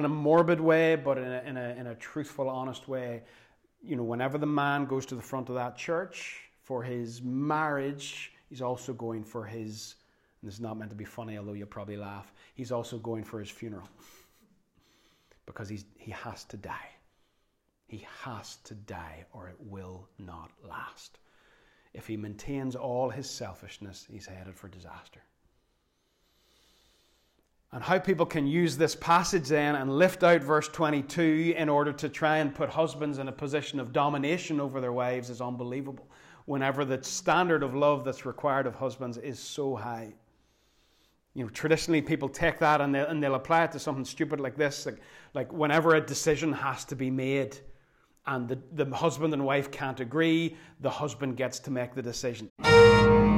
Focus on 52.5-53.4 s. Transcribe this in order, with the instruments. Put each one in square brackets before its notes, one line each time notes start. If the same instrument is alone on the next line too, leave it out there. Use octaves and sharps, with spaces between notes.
[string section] A#1 G#2 D#3 A#4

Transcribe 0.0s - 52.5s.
in a morbid way, but in a, in, a, in a truthful, honest way, you know, whenever the man goes to the front of that church for his marriage, he's also going for his And this is not meant to be funny, although you'll probably laugh. He's also going for his funeral because he's, he has to die. He has to die or it will not last. If he maintains all his selfishness, he's headed for disaster. And how people can use this passage then and lift out verse 22 in order to try and put husbands in a position of domination over their wives is unbelievable. Whenever the standard of love that's required of husbands is so high. You know, traditionally people take that and, they, and they'll apply it to something stupid like this. Like, like whenever a decision has to be made, and the, the husband and wife can't agree, the husband gets to make the decision.